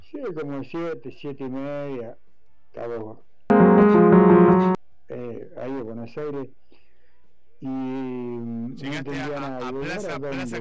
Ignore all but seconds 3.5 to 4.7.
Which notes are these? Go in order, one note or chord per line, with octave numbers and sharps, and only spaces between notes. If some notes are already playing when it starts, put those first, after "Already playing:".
Already playing: G#3 A#3 C4
F#3
G#3
F3
F#3
F3
F#3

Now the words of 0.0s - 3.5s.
Sí, como siete, siete y media, estaba